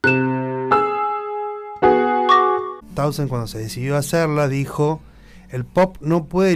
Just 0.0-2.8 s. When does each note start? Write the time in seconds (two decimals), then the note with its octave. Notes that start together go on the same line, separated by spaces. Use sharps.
0.04 C3 F#6 E7
0.71 G#4 E6
1.82 B3 F#4 G#4
2.29 C#6 D6 A#6